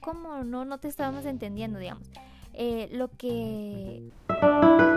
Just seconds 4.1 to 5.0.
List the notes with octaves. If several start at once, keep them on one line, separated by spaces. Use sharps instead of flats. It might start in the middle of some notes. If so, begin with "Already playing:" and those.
E5
D4
E4
B4